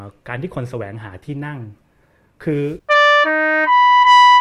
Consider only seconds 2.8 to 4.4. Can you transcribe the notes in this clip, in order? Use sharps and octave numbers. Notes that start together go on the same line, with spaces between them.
D5
D#4
B5
B5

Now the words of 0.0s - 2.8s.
การที่คนแสวงหาที่นั่งคือ